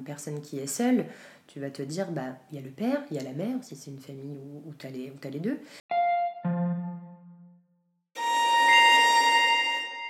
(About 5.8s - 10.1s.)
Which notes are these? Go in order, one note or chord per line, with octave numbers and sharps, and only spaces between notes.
F5
F3
A#5
C7 F7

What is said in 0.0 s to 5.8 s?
personne qui est seule, tu vas te dire, bah il y a le père, il y a la mère, si c'est une famille où, où tu as, les deux,